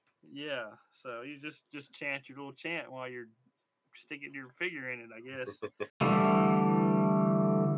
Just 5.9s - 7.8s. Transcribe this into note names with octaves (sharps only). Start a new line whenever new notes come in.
D3 E3 G3 A3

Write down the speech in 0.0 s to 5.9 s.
yeah, so you just just chant your little chant while you're sticking your figure in it, I guess.